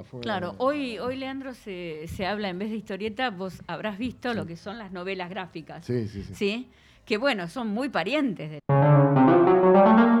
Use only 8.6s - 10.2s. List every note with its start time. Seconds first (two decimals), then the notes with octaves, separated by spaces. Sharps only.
8.69 C#3
8.82 D3
8.95 C#3
9.16 C3
9.28 E3
9.31 F3
9.47 F#3
9.63 F#3
9.74 G3
9.86 A3
9.97 A#3